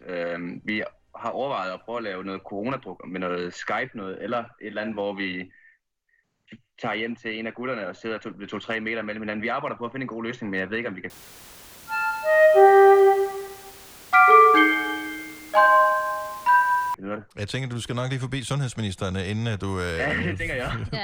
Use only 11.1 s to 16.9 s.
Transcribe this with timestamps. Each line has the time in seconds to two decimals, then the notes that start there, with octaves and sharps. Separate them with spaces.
11.88 A5 F6
12.23 D#5
12.55 G4
14.13 F#5 D6 F6 B6 D7
14.28 G#4 A4 D6
14.54 D#4 G6 C7 C#7 G7
15.54 D#5 G#5 C6 G6
16.46 B5 G6